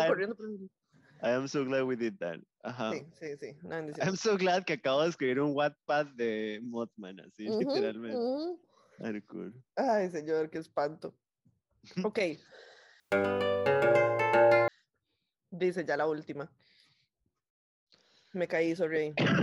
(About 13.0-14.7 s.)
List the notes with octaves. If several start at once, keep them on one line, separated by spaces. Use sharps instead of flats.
G2
B3
D5
C#3
A#2
C5
A4
A#2
F4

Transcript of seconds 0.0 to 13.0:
recorriendo. por- I am so glad we did that. Ajá. Sí, sí, sí. Bendición. I'm so glad que acabo de escribir un Wattpad de Mothman, así, literalmente. Hardcore. Ay, señor, qué espanto. Ok.